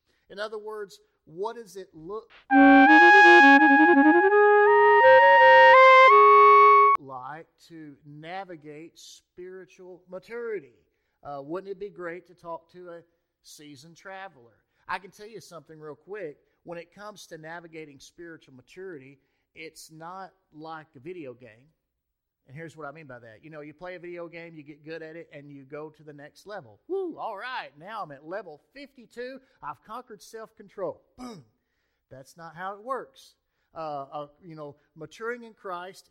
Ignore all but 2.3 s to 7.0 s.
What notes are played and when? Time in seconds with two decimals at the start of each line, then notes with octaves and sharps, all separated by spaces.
2.51 C#4 G5
2.87 D#4 G#5
3.00 F4
3.12 G4
3.23 F4
3.42 C#4
3.59 D#4 G#5
3.68 C#4
3.78 D#4
3.87 F4
3.95 C#4 G#5
4.04 D#4
4.13 F4
4.22 G4
4.30 G#4 G#5
4.67 A#5
5.02 C5
5.21 C#5
5.39 C5
5.74 C6
6.10 G#4 C#6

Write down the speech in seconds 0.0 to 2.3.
In other words, what does it look